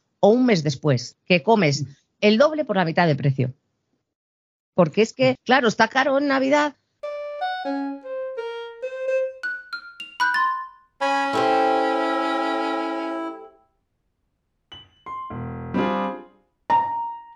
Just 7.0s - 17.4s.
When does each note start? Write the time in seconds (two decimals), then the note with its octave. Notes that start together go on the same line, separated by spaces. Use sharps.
7.03 D5
7.41 F#5
7.65 C#4
8.04 C5
8.37 A#4
8.83 C5
9.08 C5
9.43 F#6
9.73 F6
10.00 F7
10.20 B5 F#6 G6
10.34 C6 A6
11.01 C#4 C#5 G#5 B5
11.33 A3 E4 G4 C5
14.72 F#7
15.06 C6
15.30 E1
15.74 G3 C4 D4 F4 G#4
16.70 A#5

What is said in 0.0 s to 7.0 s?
o un mes después, que comes el doble por la mitad de precio. Porque es que, claro, está caro en Navidad